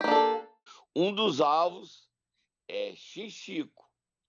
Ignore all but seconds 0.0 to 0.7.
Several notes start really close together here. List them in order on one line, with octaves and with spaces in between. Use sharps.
G4 A#3 D4 A4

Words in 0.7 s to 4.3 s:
Um dos alvos é Xixico.